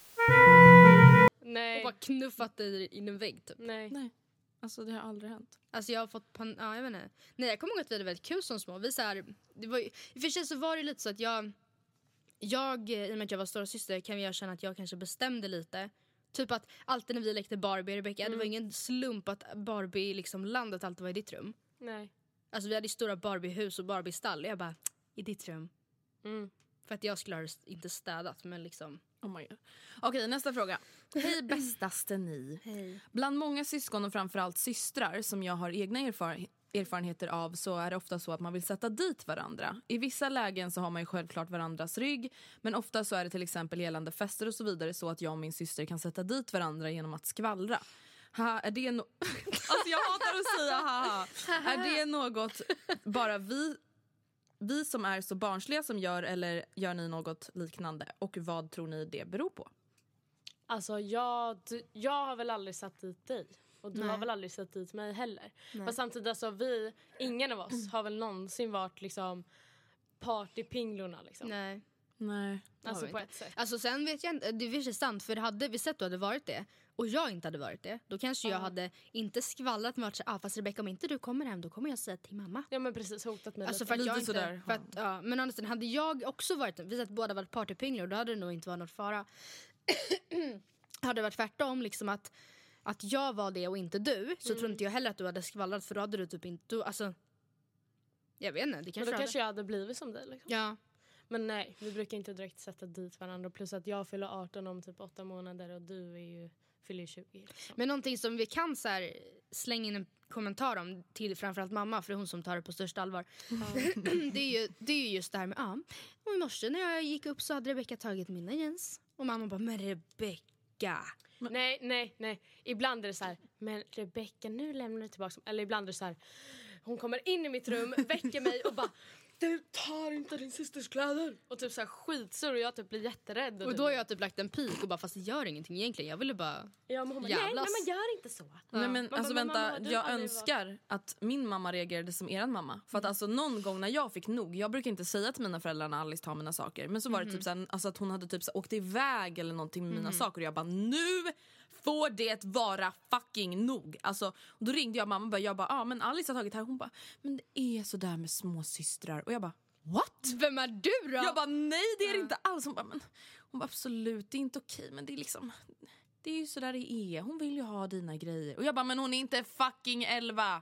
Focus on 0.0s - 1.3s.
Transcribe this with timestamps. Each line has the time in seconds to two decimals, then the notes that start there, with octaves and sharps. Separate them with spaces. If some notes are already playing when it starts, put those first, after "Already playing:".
0.19 A#4
0.28 C3 B4
0.46 F3
0.66 C3
0.84 G#3 A#4
0.98 A#4
1.03 C3
1.12 B4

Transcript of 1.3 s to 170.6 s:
Nej. Och bara knuffat dig in i en vägg typ. Nej. Nej, alltså det har aldrig hänt. Alltså jag har fått pan- ja, jag vet inte. Nej jag kommer ihåg att vi hade väldigt kul som små. Vi så här, det var ju, I och för sig så var det lite så att jag, jag i och med att jag var stora syster kan jag känna att jag kanske bestämde lite. Typ att alltid när vi lekte Barbie Rebecca, det var ingen slump att Barbie liksom landet alltid var i ditt rum. Nej. Alltså vi hade stora Barbie-hus och Barbie-stall. Jag bara, i ditt rum. Mm. För att jag skulle ha inte städat men liksom. Oh my God. Okej, nästa fråga. Hej bästaste ni. Hej. Bland många syskon och framförallt systrar som jag har egna erfar erfarenheter av så är det ofta så att man vill sätta dit varandra. I vissa lägen så har man ju självklart varandras rygg men ofta så är det till exempel gällande fester och så vidare så att jag och min syster kan sätta dit varandra genom att skvallra. Haha, är det no- alltså jag hatar att säga haha. Är det något bara vi, vi som är så barnsliga som gör eller gör ni något liknande? Och vad tror ni det beror på? Alltså jag, jag har väl aldrig satt dit dig. Och du Nej. har väl aldrig satt dit mig heller. Men samtidigt alltså vi, ingen av oss har väl någonsin varit liksom partypinglorna liksom. Nej. Nej. Alltså på inte. ett sätt. Alltså sen vet jag inte, det är sant för hade vi sett att du hade varit det och jag inte hade varit det då kanske jag hade inte skvallrat med att ah, fast Rebecca om inte du kommer hem då kommer jag säga till mamma. Ja men precis hotat mig Alltså lite. för att Lite jag inte, sådär, för att, ja. Men sidan, hade jag också varit vi att båda varit partypinglor då hade det nog inte varit något fara. hade det varit tvärtom liksom att, att jag var det och inte du så tror inte jag heller att du hade skvallrat för då hade du typ inte, du, alltså jag vet inte, det Men kanske då du kanske jag hade blivit som dig liksom. Ja. Men nej, vi brukar inte direkt sätta dit varandra. Plus att jag fyller 18 om typ 8 månader och du är ju, fyller ju 20. Liksom. Men någonting som vi kan så här, slänga in en kommentar om till framförallt mamma för det är hon som tar det på största allvar. det, är ju, det är ju just det här med ja, och i morse när jag gick upp så hade Rebecca tagit mina jeans. Och mamma bara men Rebecca. Nej, nej, nej. Ibland är det så här, men Rebecca nu lämnar du tillbaka. Eller ibland är det så här, hon kommer in i mitt rum, väcker mig och bara du tar inte din systers kläder. Och typ så här skitsur och jag typ blir jätterädd. Och då har jag typ lagt en pik och bara fast det gör ingenting egentligen. Jag ville bara ja, men hon bara, nej, jävlas. man gör inte så. Nej, men, Man alltså, bara, men vänta, mamma, jag önskar att min mamma reagerade som er mamma. För att alltså, någon gång när jag fick nog, jag brukar inte säga till mina föräldrar när Alice tar mina saker. Men så var det typ såhär, alltså, att hon hade typ såhär, åkt iväg eller någonting med mina saker och jag bara nu får det vara fucking nog. Alltså, och då ringde jag mamma och bara, jag bara, ah, men Alice har tagit här. Hon bara, men det är sådär med små systrar. Och jag bara, what? Vem är du då? Jag bara nej det är det inte alls. Hon bara, men, hon bara absolut det är inte okej men det är liksom det är ju sådär det är. Hon vill ju ha dina grejer. Och jag bara men hon är inte fucking 11.